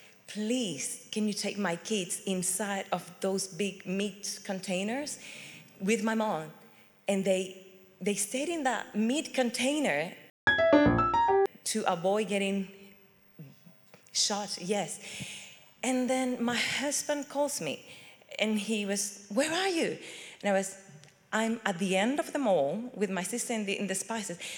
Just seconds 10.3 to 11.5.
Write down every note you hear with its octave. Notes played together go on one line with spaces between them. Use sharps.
G#6
E5
D4
A#1
E6
A#5
G4